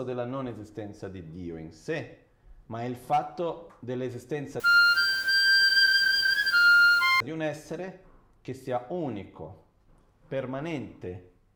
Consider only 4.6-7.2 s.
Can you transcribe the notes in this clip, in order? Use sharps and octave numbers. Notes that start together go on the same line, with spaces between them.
F6
G6
G6
G#6
G6
F6
C6